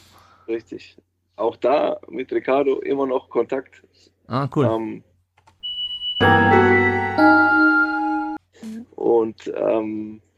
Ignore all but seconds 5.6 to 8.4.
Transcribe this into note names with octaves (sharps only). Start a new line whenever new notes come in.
F#7
G2 E3 A#3 B3 G5 A#5 G#6
F#4 A4 B6
D#4 G#5 F6